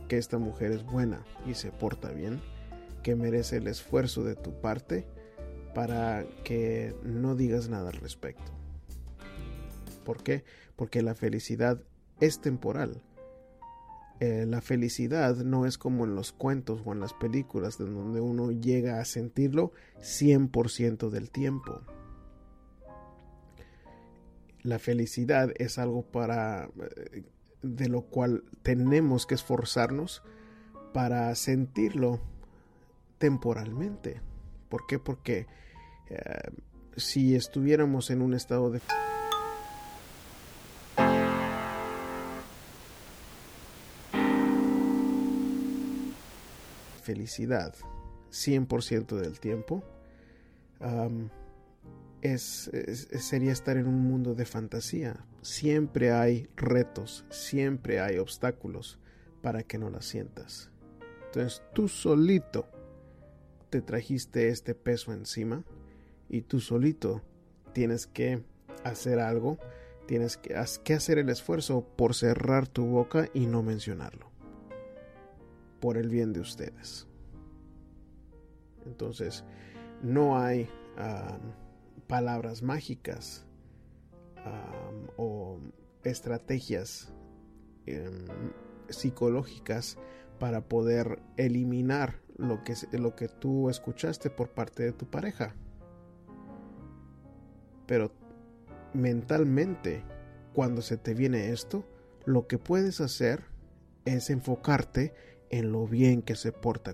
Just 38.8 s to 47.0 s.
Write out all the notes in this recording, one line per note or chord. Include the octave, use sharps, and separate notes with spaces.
A4 G#5 A5 F#6
D#6
F2 C3 A3 C5 G#5
G#3 C4 D4 G4 A#4